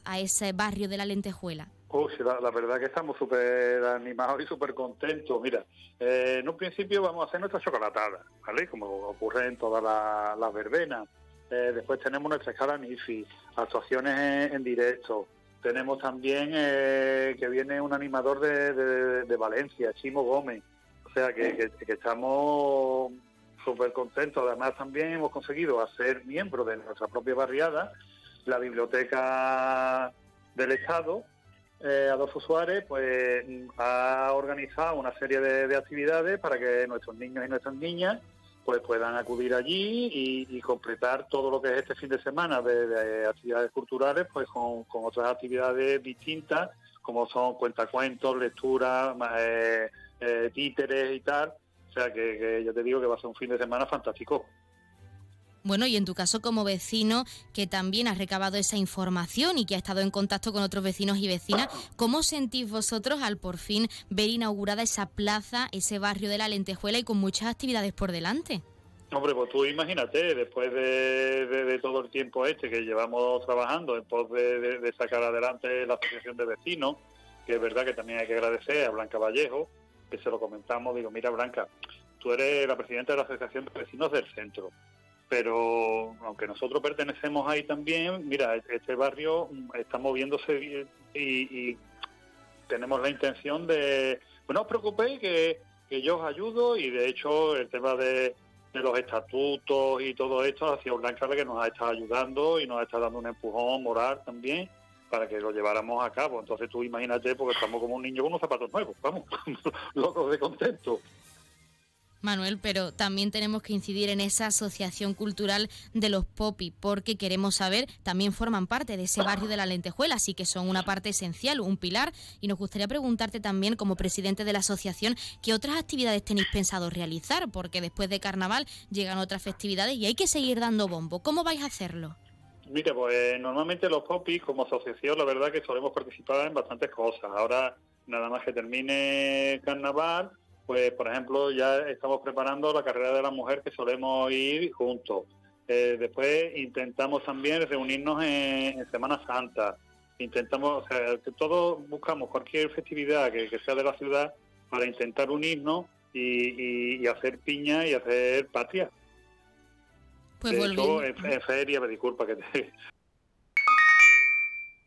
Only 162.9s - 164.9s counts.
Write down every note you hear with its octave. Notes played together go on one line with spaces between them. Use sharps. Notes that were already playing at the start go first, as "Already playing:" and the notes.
C#7
D#6
A#6
C#7
D7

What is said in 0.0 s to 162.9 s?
a ese barrio de la Lentejuela? Oh, la, la verdad que estamos súper animados y súper contentos. Mira, eh, en un principio vamos a hacer nuestra chocolatada, ¿vale? Como ocurre en todas las verbenas. Eh, después tenemos nuestra escala NIFI, actuaciones en, directo. Tenemos también eh, que viene un animador de, Valencia, Chimo Gómez. O sea que, estamos súper contentos. Además también hemos conseguido hacer miembro de nuestra propia barriada, la Biblioteca del Estado, eh, Adolfo Suárez pues ha organizado una serie de actividades para que nuestros niños y nuestras niñas pues puedan acudir allí y, completar todo lo que es este fin de semana de, de actividades culturales pues con, otras actividades distintas como son cuentacuentos, lecturas, eh, eh, títeres y tal. O sea que, que yo te digo que va a ser un fin de semana fantástico. Bueno, y en tu caso como vecino que también has recabado esa información y que ha estado en contacto con otros vecinos y vecinas, ¿cómo sentís vosotros al por fin ver inaugurada esa plaza, ese barrio de la Lentejuela y con muchas actividades por delante? Hombre, pues tú imagínate, después de, todo el tiempo este que llevamos trabajando en pos de- de sacar adelante la Asociación de Vecinos, que es verdad que también hay que agradecer a Blanca Vallejo, que se lo comentamos, digo, mira Blanca, tú eres la presidenta de la Asociación de Vecinos del Centro, pero aunque nosotros pertenecemos ahí también, mira, este barrio mm, está moviéndose y, y tenemos la intención de, pues no os preocupéis que, que yo os ayudo y de hecho el tema de, de los estatutos y todo esto ha sido Blanca la que nos ha estado ayudando y nos ha estado dando un empujón moral también para que lo lleváramos a cabo. Entonces tú imagínate, porque estamos como un niño con unos zapatos nuevos, vamos, locos de contento. Manuel, pero también tenemos que incidir en esa asociación cultural de los Popi, porque queremos saber, también forman parte de ese barrio de la Lentejuela, así que son una parte esencial, un pilar, y nos gustaría preguntarte también, como presidente de la asociación, qué otras actividades tenéis pensado realizar, porque después de carnaval llegan otras festividades y hay que seguir dando bombo. ¿Cómo vais a hacerlo? Mire, pues normalmente los Popis, como asociación, la verdad que solemos participar en bastantes cosas. Ahora, nada más que termine carnaval, pues por ejemplo ya estamos preparando la carrera de la mujer que solemos ir juntos. Eh, después intentamos también reunirnos en, Semana Santa. Intentamos, o sea, que todos buscamos cualquier festividad que, sea de la ciudad para intentar unirnos y, hacer piña y hacer patria. Pues de hecho, en, feria, me disculpa que te